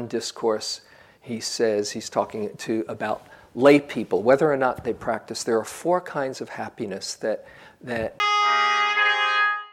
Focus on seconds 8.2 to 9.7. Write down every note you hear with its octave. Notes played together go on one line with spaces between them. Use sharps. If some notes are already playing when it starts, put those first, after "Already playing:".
Already playing: G#4
A#3 D#4 G4
C4 D#4 G4 G#4